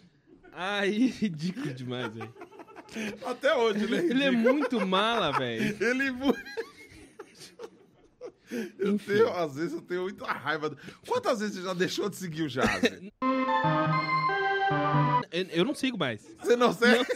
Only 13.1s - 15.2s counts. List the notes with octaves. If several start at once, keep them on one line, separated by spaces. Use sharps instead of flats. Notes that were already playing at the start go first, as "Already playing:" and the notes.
C4
A5
D#3
C6
G4
D3
B3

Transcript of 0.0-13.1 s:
Aí, ridículo demais, velho. Até hoje, né? Ele é muito mala, velho. Ele. mu- Eu tenho, às vezes eu tenho muita raiva. do- Quantas vezes você já deixou de seguir o Jazz?